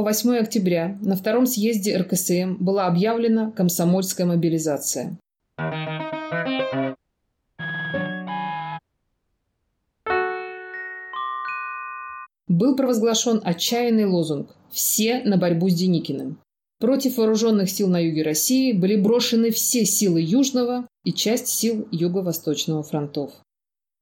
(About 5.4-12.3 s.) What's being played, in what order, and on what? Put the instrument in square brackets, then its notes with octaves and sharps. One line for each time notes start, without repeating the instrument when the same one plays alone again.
[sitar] D#2
D#3
D#3
D#4
D#4
E3
C4
C5
C3
[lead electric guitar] D#3 F3 [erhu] G#6
[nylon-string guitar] F#3 D4 C#5
[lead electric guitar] D#3 B5 [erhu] G#5
[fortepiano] F#4 A4
[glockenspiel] A#6
C6 D6
F#6 D#7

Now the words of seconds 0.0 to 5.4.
8 октября на втором съезде РКСМ была объявлена комсомольская мобилизация